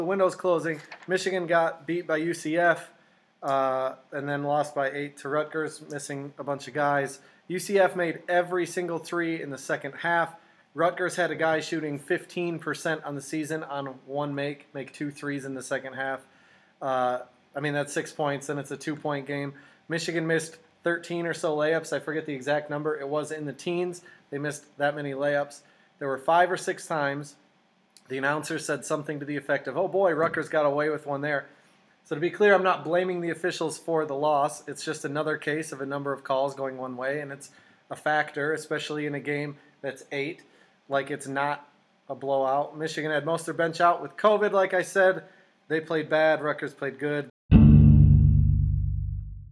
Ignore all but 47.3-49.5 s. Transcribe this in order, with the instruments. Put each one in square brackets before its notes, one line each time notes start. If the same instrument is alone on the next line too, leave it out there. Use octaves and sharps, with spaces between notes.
[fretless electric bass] G1 C#2 D3 A3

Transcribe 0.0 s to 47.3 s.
The window's closing. Michigan got beat by UCF uh, and then lost by eight to Rutgers, missing a bunch of guys. UCF made every single three in the second half. Rutgers had a guy shooting 15% on the season on one make, make two threes in the second half. Uh, I mean, that's six points, and it's a two point game. Michigan missed 13 or so layups. I forget the exact number. It was in the teens. They missed that many layups. There were five or six times the announcer said something to the effect of, oh boy, Rutgers got away with one there. So to be clear, I'm not blaming the officials for the loss. It's just another case of a number of calls going one way, and it's a factor, especially in a game that's eight, like it's not a blowout. Michigan had most of their bench out with COVID, like I said. They played bad. Rutgers played good.